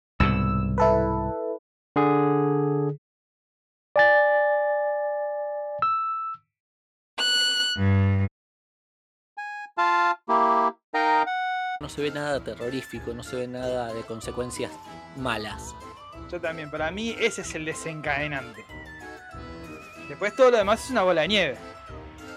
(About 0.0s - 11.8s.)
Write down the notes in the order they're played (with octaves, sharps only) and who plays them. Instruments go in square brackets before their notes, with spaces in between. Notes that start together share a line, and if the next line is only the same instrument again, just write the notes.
[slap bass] C2 G#2 B2 [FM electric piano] E6
[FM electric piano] E4 A4 B4
[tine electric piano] D3 G#4
D5 G#5 A6
E6
[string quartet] F#6
G2
[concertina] G#5
F4 F5 A5
A#3 E4 G4
D#4 A#4 D#5 F5 G5 A#5
F#5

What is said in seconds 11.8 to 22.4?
no se ve nada terrorífico, no se ve nada de consecuencias malas. Yo también, para mí ese es el desencadenante. Después todo lo demás es una bola de nieve.